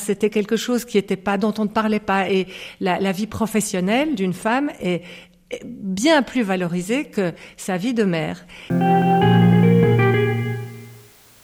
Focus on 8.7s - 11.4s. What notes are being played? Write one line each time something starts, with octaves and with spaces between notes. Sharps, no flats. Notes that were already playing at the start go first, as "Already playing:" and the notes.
Already playing: C3 F3
G4
G4
A#2 F3 G#4
G#4
G#4
A#4
A#2 F3 G#4
G4
G#4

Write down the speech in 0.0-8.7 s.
C'était quelque chose qui était pas, dont on ne parlait pas. Et la, vie professionnelle d'une femme est bien plus valorisée que sa vie de mère.